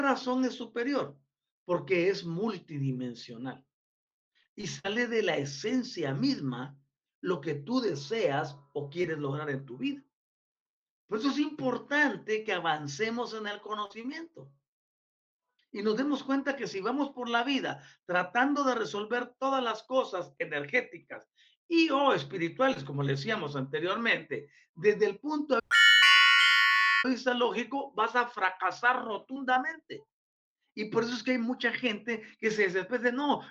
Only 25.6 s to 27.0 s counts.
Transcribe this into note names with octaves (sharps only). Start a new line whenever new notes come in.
F6 F#6 A6 A#6 C#7 F#7
C#6 F#6 B6 C7 D7 F7
A#6 C7 G7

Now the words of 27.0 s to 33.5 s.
de vista lógico, vas a fracasar rotundamente. Y por eso es que hay mucha gente que se después de, no,